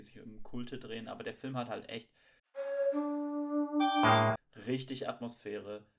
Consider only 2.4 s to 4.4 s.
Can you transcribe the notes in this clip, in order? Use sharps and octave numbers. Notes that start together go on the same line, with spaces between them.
C#5
D4
G5 D6
A2 G#3 A#3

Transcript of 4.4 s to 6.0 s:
richtig Atmosphäre.